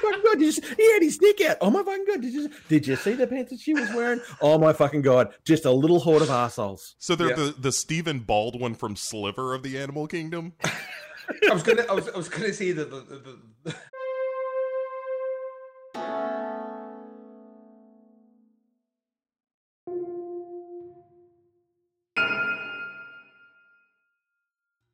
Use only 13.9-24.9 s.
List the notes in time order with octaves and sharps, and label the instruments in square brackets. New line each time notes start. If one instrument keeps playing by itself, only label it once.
[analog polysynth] C5
[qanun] A3 B3 C#4 A4
[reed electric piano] F4
[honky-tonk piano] F6 D#7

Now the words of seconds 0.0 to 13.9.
fucking god! Did you see? He had his dick out. Oh my fucking god! Did you did you see the pants that she was wearing? Oh my fucking god! Just a little horde of assholes. So they're Yeah. the the Stephen Baldwin from Sliver of the Animal Kingdom. I was gonna, I was, I was gonna say the the the, the,